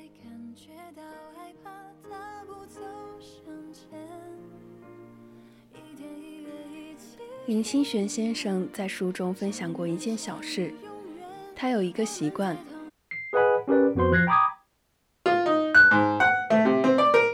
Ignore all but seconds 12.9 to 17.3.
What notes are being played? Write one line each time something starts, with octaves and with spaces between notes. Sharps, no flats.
C7
G#4 B4 D#5 F#5 G#5 B5
C#4 G4 A#4 B4 D5
F2 B3 F#4 C5 C6
F3 F#6 G#6 A#6 C7
G5 A#5 B5 D6 D#6 G#6
F4
D#4
F#6
G#2
F#5
A3
C3
C4
D5
A#4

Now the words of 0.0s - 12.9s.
感觉到害怕，大步走向前。一天一月一起。林清玄先生在书中分享过一件小事，他有一个习惯，